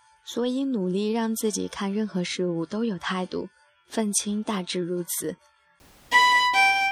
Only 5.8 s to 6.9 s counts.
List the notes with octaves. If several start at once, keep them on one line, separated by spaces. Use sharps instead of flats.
B5
G5